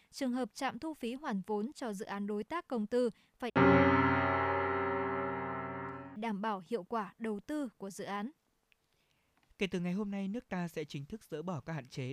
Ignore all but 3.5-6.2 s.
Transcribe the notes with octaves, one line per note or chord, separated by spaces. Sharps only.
F#2 C3 C#4